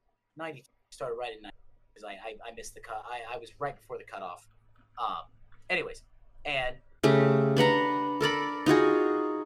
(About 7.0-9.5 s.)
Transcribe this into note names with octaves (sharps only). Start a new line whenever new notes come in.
C#3 A3 G4
D4 B4 F#5 A#5
A4 A#4 D5 B5
D#4 F4 F#4 G#4